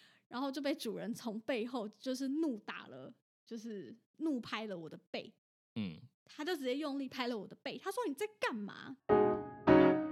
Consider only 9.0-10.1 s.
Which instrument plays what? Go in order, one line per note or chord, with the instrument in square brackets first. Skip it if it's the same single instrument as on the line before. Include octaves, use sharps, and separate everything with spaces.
[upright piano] B2 G#3 D#4 F#4 [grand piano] G#4
[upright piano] C#3 F#3 C#4 F#4 [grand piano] D#4